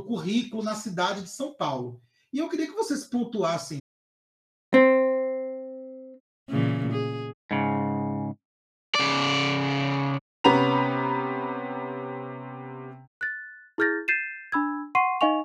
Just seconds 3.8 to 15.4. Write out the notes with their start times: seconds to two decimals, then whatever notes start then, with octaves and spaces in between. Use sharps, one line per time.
4.74 C4
6.50 A#2 C#3 E3
6.92 G#4
7.51 G#2 C#3
8.95 C#3 D5
10.44 C3 B3 C#4 A#5 B5 F7
13.21 F#6 A6
13.78 E4 G#4 F6 G6 A6 A#6
14.08 G6 A6 C7 D#7 E7
14.52 D4 B5 E6 G#6
14.95 F#5 C6 C#6 C7 D#7
15.21 D#4 D#5 F5 G#5 C#6 F7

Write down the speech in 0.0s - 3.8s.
currículo na cidade de São Paulo. E eu queria que vocês pontuassem